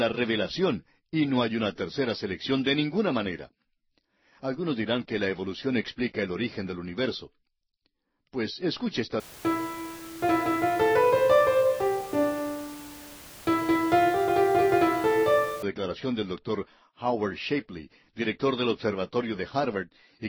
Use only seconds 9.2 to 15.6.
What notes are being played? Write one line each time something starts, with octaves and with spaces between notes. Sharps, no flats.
E4
F4
E4
E4
F4
A4
B4
C5
D5
C5
G4
D4
E4
E4
F4
G4
F4
G4
F4
G4
F4
E4
A4
D5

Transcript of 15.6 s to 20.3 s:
declaración del doctor Howard Shapley, director del Observatorio de Harvard, y